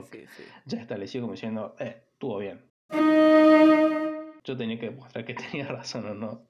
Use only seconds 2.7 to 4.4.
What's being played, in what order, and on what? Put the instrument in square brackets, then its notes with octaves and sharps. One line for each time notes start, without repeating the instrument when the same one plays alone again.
[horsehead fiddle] D#4 D#5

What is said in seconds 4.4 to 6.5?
Yo tenía que demostrar que tenía razón o no.